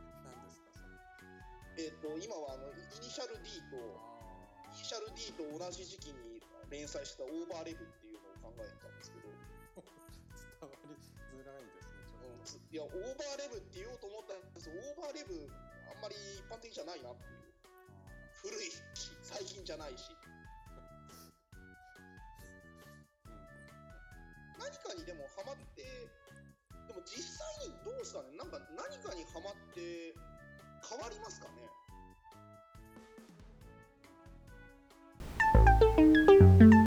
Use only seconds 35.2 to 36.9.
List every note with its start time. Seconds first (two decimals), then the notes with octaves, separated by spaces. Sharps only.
35.40 A5
35.55 A1
35.67 G5
35.81 A4
35.98 D#4
36.15 G#6
36.28 G4
36.41 F#2
36.60 A3
36.72 A5